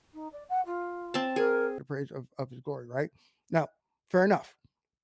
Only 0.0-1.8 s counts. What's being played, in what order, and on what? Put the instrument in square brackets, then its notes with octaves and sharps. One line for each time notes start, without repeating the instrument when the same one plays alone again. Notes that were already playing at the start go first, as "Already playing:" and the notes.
[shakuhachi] D#4
D5
F#5
F4
[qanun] C4 A5
[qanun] G#4 [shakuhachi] A#4